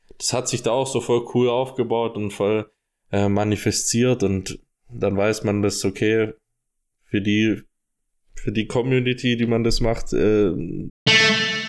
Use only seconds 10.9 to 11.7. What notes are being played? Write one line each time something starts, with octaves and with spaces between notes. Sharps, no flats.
A3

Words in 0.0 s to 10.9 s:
das hat sich da auch so voll cool aufgebaut und voll äh, manifestiert und dann weiß man das, okay, für die, für die Community, die man das macht, äh,